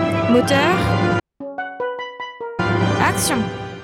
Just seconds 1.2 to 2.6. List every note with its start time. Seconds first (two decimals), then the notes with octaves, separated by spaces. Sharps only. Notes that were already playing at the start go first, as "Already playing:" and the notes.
1.40 C#4
1.58 F#5
1.80 B4
1.99 B5
2.20 B5
2.41 A#4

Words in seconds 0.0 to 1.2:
Moteur